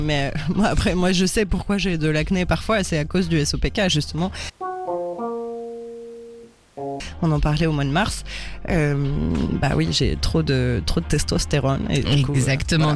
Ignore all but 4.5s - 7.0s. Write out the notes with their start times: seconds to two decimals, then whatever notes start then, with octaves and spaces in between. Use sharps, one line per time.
4.61 F#4
4.87 F3
5.18 A#3
6.77 C#3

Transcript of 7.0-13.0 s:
On en parlait au mois de mars. Euh, bah oui, j'ai trop de trop de testostérone. Et coup, euh, Exactement, voilà.